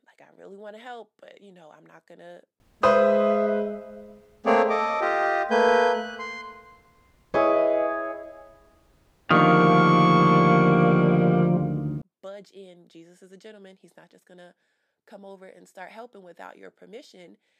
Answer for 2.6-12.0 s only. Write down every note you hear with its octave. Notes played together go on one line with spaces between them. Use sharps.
G#3 B4 C5 E5 D#6
A3 A#3 C4 G#4 C#5 D5
A4 D#5 D6
F4 G4 D#5
A3 A#3 B4 G#5 G6
F#6
C6
E4 G#4 B4 C#5 D#5
D2 D3 D#3 F3 G3 A#3 D4 C#6